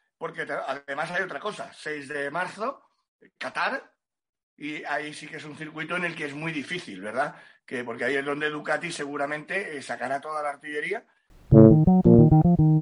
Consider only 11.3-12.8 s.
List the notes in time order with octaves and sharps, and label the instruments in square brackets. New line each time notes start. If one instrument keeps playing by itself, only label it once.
[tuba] A2 [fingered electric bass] C#3
[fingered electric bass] D#3
F#3
[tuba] A#2 [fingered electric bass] F3
[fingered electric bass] D#3
D#3
F3
D#3